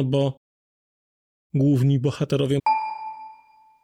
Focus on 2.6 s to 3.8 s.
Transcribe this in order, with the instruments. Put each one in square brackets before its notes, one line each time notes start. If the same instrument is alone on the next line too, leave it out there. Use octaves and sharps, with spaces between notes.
[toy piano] A5